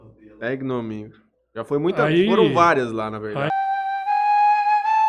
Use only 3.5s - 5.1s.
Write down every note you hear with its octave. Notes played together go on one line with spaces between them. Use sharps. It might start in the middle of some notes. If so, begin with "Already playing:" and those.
Already playing: G5
G#5
A5